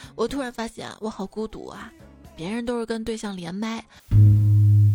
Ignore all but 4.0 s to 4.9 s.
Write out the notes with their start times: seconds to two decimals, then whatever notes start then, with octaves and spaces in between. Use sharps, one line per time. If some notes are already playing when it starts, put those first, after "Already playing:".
4.11 G#2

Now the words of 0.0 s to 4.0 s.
我突然发现我好孤独啊！别人都是跟对象连麦，